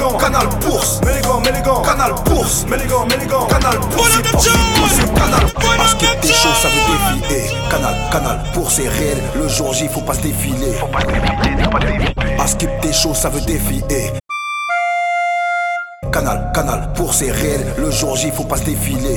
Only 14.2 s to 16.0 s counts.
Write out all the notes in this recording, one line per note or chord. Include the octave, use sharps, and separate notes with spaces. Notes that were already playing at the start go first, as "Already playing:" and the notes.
D6
F5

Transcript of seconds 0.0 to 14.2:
gants, Canal Bourse, mets les gants, mets les gants, Canal Bourse, mets les gants, mets les gants, Canal Bourse, c'est porte les couilles, c'est Canal Parce que t'es chaud, ça veut défiler. Canal, canal, pour c'est réel. Le jour J, faut pas se défiler. Faut pas se défiler, pas défiler. À skip t'es chaud, ça veut défiler.